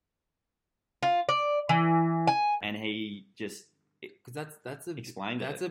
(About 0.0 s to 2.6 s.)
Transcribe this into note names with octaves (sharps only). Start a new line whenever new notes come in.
F4
D5
E3
G#5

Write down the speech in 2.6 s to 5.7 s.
And he just, because that's that's a Explained that's it.